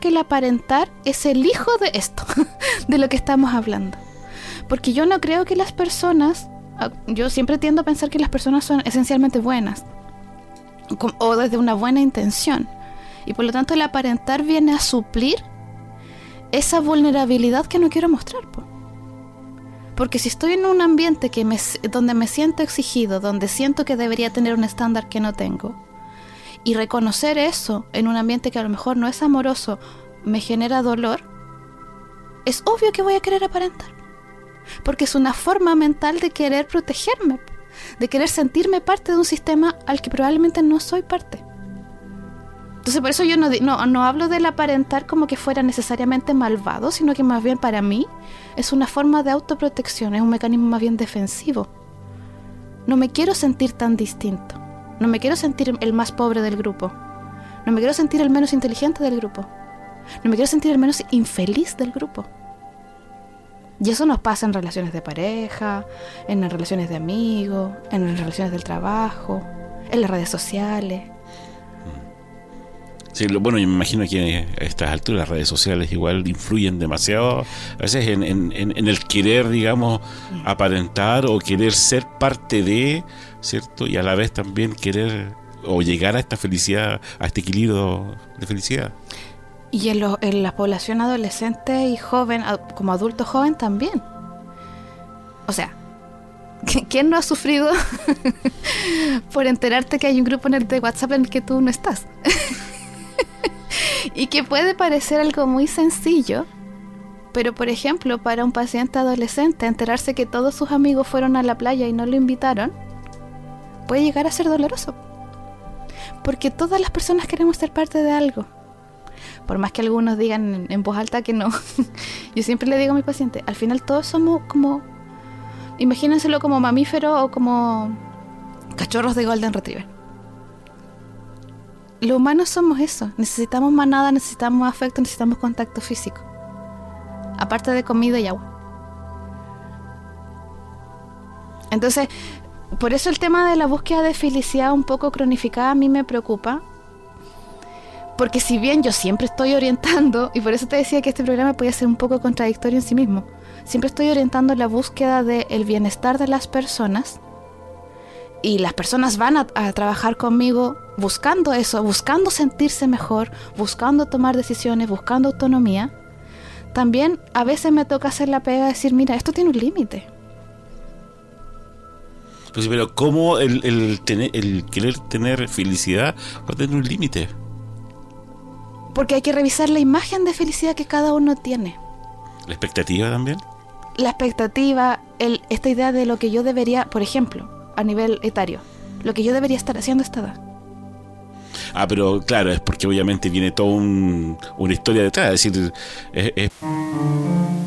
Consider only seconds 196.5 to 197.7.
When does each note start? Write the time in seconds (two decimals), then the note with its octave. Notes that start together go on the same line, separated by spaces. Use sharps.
196.62 D#3
196.92 D3
197.23 F3